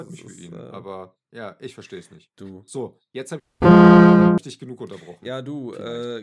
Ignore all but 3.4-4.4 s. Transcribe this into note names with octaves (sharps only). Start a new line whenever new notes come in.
F3 G#3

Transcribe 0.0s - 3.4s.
Das mich für ist, ihn. äh, Aber ja, ich verstehe es nicht. Du. So, jetzt habe